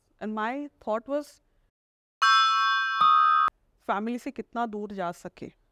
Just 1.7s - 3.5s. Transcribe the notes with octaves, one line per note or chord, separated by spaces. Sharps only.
C#6 E6 G6
D#6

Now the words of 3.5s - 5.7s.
family se kitna dur ja sake